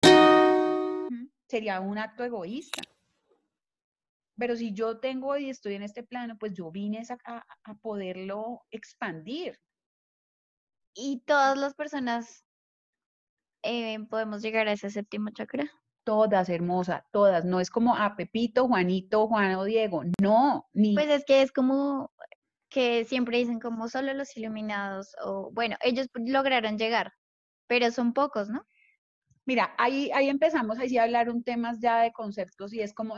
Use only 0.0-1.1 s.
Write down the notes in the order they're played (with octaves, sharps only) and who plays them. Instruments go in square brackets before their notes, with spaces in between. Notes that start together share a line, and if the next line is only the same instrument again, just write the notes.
[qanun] D#4 F#4 D#5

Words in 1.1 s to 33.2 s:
Sería un acto egoísta. Pero si yo tengo y estoy en este plano, pues yo vine a, a poderlo expandir. Y todas las personas eh, podemos llegar a ese séptimo chakra. Todas, hermosa, todas. No es como a Pepito, Juanito, Juan o Diego. No, ni. Pues es que es como que siempre dicen como solo los iluminados o bueno, ellos lograron llegar, pero son pocos, ¿no? Mira, ahí, ahí empezamos ahí a hablar un temas ya de conceptos y es como,